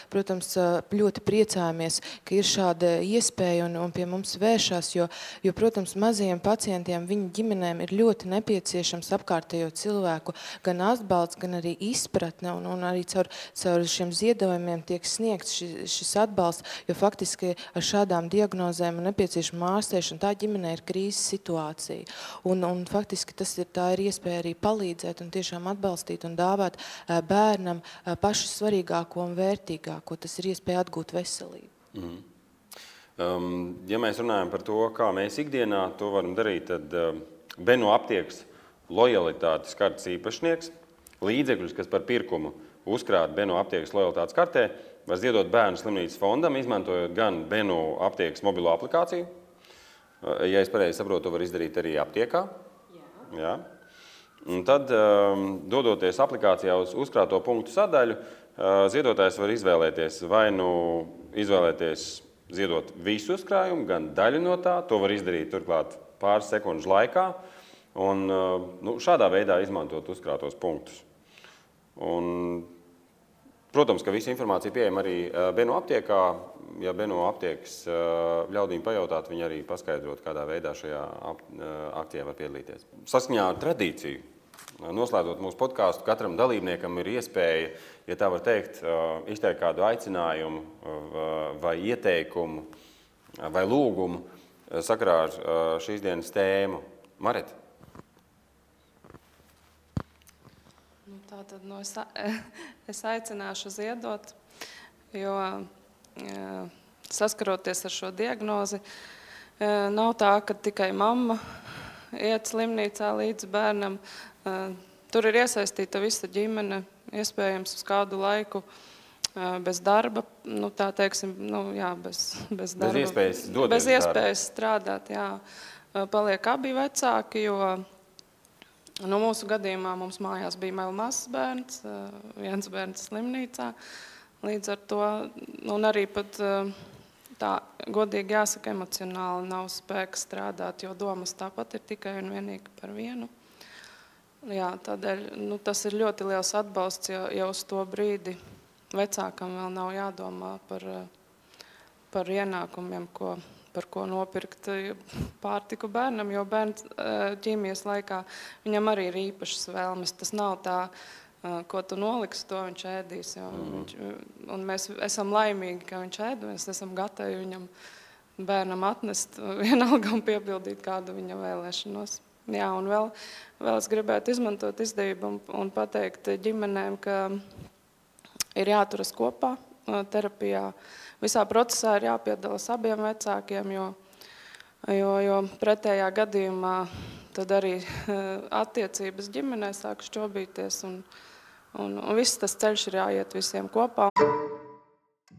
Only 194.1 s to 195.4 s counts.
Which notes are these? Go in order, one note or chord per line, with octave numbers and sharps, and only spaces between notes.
D4 A4 A#5 B5